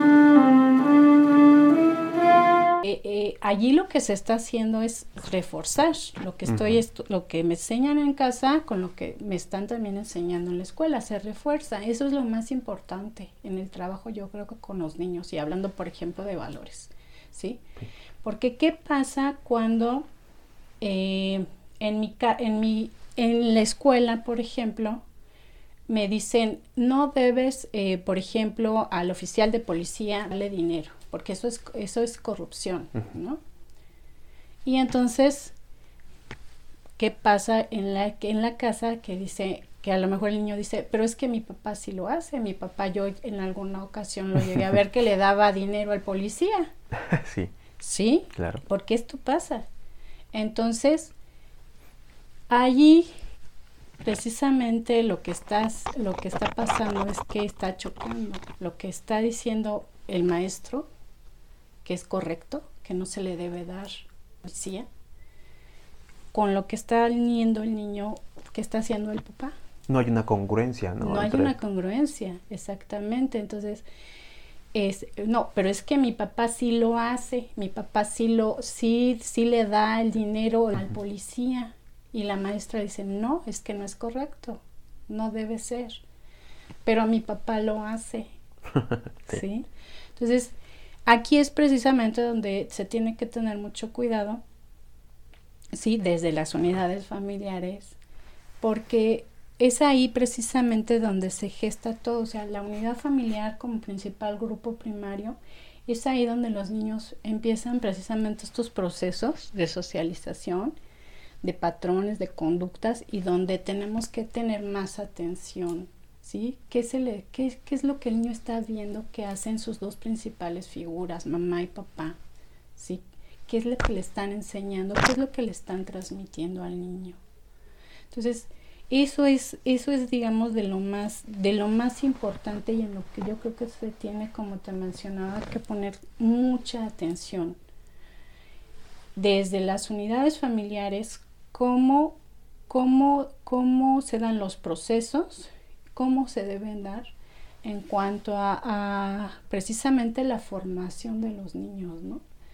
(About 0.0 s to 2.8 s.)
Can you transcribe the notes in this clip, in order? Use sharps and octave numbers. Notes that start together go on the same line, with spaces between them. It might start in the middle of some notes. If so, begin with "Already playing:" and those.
Already playing: D4
C4
D4
D4
E4
F4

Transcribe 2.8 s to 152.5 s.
eh, eh, allí lo que se está haciendo es reforzar lo que estoy lo que me enseñan en casa con lo que me están también enseñando en la escuela se refuerza. Eso es lo más importante en el trabajo yo creo que con los niños y hablando por ejemplo de valores sí porque qué pasa cuando eh, en, mi, en, mi, en la escuela, por ejemplo, me dicen, no debes, eh, por ejemplo, al oficial de policía darle dinero, porque eso es, eso es corrupción, ¿no? Y entonces, ¿qué pasa en la, en la casa que dice, que a lo mejor el niño dice, pero es que mi papá sí lo hace, mi papá yo en alguna ocasión lo llegué a ver que le daba dinero al policía. Sí. Sí, claro. Porque esto pasa. Entonces, allí precisamente lo que estás, lo que está pasando es que está chocando. Lo que está diciendo el maestro, que es correcto, que no se le debe dar policía, con lo que está alineando el niño, que está haciendo el papá. No hay una congruencia, ¿no? No hay una congruencia, exactamente. Entonces, es, no, pero es que mi papá sí lo hace, mi papá sí lo, sí, sí le da el dinero al policía. Y la maestra dice, no, es que no es correcto, no debe ser. Pero mi papá lo hace. sí. Entonces, aquí es precisamente donde se tiene que tener mucho cuidado, sí, desde las unidades familiares, porque es ahí precisamente donde se gesta todo, o sea, la unidad familiar como principal grupo primario, es ahí donde los niños empiezan precisamente estos procesos de socialización, de patrones, de conductas y donde tenemos que tener más atención, ¿sí? ¿Qué, se le, qué, es lo que el niño está viendo que hacen sus dos principales figuras, mamá y papá? ¿Sí? ¿Qué es lo que le están enseñando? ¿Qué es lo que le están transmitiendo al niño? Entonces, eso es, eso es, digamos, de lo más, de lo más importante y en lo que yo creo que se tiene, como te mencionaba, que poner mucha atención. Desde las unidades familiares, cómo, cómo, cómo se dan los procesos, cómo se deben dar en cuanto a, a precisamente la formación de los niños, ¿no?